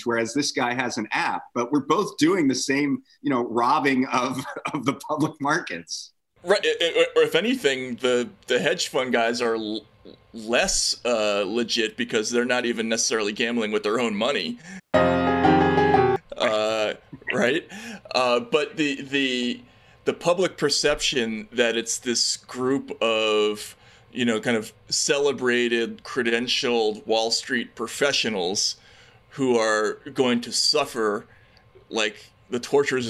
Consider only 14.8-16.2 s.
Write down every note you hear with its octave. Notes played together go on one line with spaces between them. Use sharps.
F2 C3 F3 D#5
G#4
F2 D#3 G4
G#4
G#4
B2 G4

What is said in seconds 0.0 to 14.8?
whereas this guy has an app. But we're both doing the same, you know, robbing of of the public markets. Right, or if anything, the the hedge fund guys are l- less uh, legit because they're not even necessarily gambling with their own money,